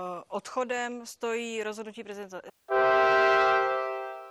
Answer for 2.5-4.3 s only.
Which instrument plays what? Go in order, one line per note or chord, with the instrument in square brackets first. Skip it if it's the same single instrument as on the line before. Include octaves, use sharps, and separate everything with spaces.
[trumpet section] G4 A#4 C5 E5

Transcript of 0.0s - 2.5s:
odchodem stojí rozhodnutí prezidenta.